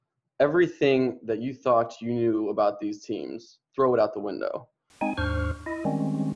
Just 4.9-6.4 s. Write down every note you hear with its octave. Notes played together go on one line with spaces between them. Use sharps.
G#3 C4 D#4 G#5
D#2 G#2 D4 C5 C#6 F6
E4 D#5
D#3 G3 G#3 C4 C#4